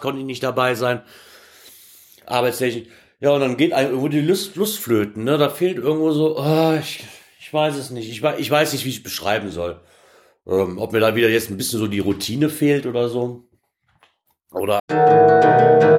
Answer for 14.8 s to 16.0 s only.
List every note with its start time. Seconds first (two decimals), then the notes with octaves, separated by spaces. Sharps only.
14.89 D#3 F#3 A4 A5
15.07 A2 E3
15.28 F#4
15.41 B2 D#3 F#3 G3 A3
15.59 A3
15.80 A2 D#3 E3 A3 A#3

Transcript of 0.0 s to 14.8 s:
konnte ich nicht dabei sein. Arbeitstechnisch. Ja, und dann geht einem irgendwo die Lust, Lust flöten, ne? Da fehlt irgendwo so, oh, ich, ich weiß es nicht. Ich, ich weiß nicht, wie ich es beschreiben soll. Ähm, ob mir da wieder jetzt ein bisschen so die Routine fehlt oder so. Oder